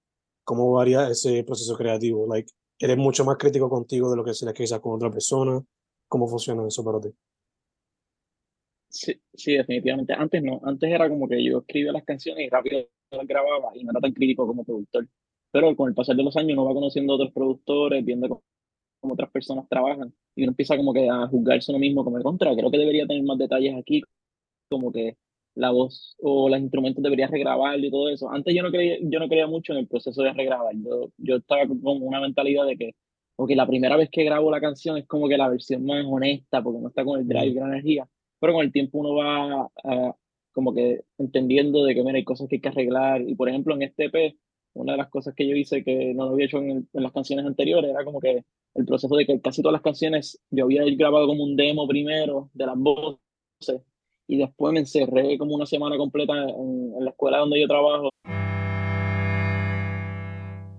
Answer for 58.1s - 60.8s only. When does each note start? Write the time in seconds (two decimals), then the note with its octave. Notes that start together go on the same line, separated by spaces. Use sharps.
58.27 G2 E3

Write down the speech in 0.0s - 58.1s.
¿cómo varía ese proceso creativo? Like, ¿eres mucho más crítico contigo de lo que sería quizás con otra persona? ¿Cómo funciona eso para ti? Sí, sí, definitivamente. Antes no, antes era como que yo escribía las canciones y rápido las grababa y no era tan crítico como productor. Pero con el pasar de los años uno va conociendo a otros productores, viendo cómo, otras personas trabajan y uno empieza como que a juzgarse uno mismo como de contra. Creo que debería tener más detalles aquí, como que la voz o los instrumentos debería regrabarlo y todo eso. Antes yo no creía, yo no creía mucho en el proceso de regrabar. Yo, yo estaba con una mentalidad de que, porque la primera vez que grabo la canción es como que la versión más honesta, porque no está con el drive y la energía pero con el tiempo uno va uh, como que entendiendo de que mira, hay cosas que hay que arreglar. Y por ejemplo, en este EP, una de las cosas que yo hice que no lo había hecho en, las canciones anteriores era como que el proceso de que casi todas las canciones yo había grabado como un demo primero de las voces y después me encerré como una semana completa en, en la escuela donde yo trabajo,